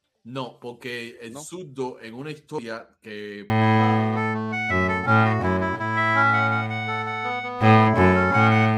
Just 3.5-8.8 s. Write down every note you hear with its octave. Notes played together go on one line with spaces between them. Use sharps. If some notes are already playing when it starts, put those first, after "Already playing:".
Already playing: A2
E4
B3
F#4
A4
A3
F#5
F#2 E5
A4
A2 C#4
F#4
F#2 E4
E4
A2 E4
E5
C#4
F#5
F#5
F#5
A4
F#5
B3
B3
A2 E4
E4
F#2 A4
C#4
A2 F#5
F#5